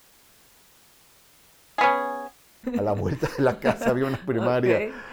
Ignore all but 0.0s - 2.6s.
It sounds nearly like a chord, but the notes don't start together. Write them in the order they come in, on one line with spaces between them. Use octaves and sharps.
G#4 B3 C#4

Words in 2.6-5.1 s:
a la vuelta de la casa había una primaria